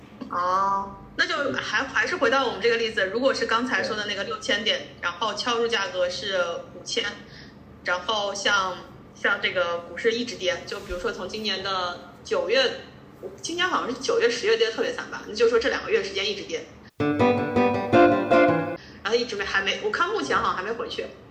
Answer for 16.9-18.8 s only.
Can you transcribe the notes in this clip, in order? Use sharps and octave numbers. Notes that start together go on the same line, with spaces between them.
D3
G3 B3
D3
G3 B3
G3
D4 F4 C5 F5
G3
D4 F4 C5 F5
E3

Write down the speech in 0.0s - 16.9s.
哦，那就还还是回到我们这个例子，如果是刚才说的那个六千点，然后敲入价格是五千，然后像像这个股市一直跌，就比如说从今年的九月，今年好像是九月、十月跌的特别惨吧，那就说这两个月时间一直跌，